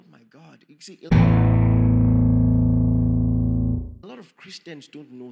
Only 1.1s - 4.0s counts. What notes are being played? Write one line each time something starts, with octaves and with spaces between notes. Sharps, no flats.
A1 E2 E3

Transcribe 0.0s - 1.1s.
own. Oh my God. You see, a